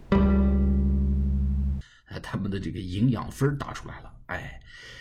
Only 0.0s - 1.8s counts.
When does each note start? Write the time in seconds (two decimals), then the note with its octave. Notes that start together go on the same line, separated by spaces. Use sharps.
0.12 C#2 G3